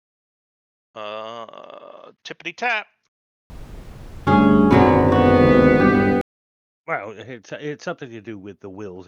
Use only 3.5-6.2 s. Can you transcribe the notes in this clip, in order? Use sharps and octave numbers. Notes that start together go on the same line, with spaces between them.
G1 D2 G2 C#4 G#4
G#1 F#2 A#2 D3 F#3 G#3 B3
B3 F#4
D2 C3 D#3
E1 G2 G4